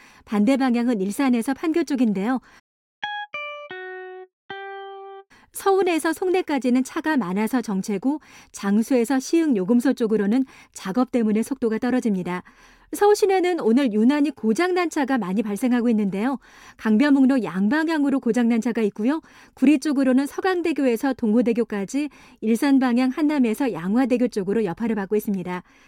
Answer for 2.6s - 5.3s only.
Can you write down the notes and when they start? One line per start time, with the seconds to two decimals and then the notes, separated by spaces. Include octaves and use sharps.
3.04 G#5
3.34 D5
3.71 F#4
4.50 G4